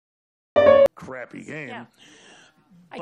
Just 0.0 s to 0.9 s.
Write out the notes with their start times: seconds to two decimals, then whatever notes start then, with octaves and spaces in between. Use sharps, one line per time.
0.56 D5
0.66 C#5